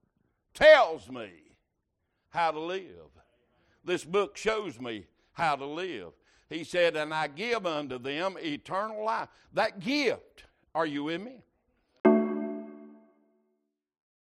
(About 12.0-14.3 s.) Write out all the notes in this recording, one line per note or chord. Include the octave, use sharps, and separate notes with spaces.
A3 D4 F#4